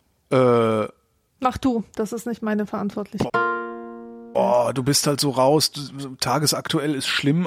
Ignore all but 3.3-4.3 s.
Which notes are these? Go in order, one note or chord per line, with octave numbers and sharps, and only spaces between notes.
A#3 F4 A#4